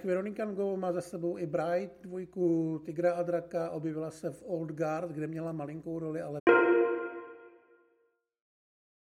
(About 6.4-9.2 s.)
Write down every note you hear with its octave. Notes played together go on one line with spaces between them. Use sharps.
F4 A#4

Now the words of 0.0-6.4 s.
Veronika Ngo má za sebou i Bright, dvojku Tigra a Draka, objevila se v Old Guard, kde měla malinkou roli, ale